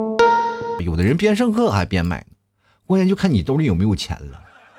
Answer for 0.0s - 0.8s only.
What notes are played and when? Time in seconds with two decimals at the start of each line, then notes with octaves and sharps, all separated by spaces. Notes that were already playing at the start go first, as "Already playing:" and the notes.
Already playing: A3
0.19 A#4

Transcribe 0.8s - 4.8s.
有的人边上课还边买呢，关键就看你兜里有没有钱了，